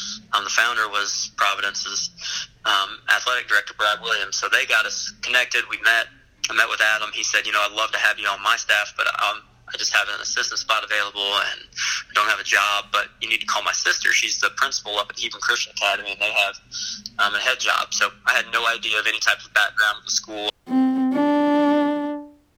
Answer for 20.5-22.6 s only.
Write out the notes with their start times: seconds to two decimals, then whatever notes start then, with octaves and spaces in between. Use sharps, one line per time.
20.68 C4
21.13 D4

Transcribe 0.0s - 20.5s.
Um, the founder was Providence's um, athletic director, Brad Williams. So they got us connected. We met. I met with Adam. He said, you know, I'd love to have you on my staff, but um, I just have an assistant spot available and I don't have a job, but you need to call my sister. She's the principal up at Hebron Christian Academy and they have um, a head job. So I had no idea of any type of background with the school.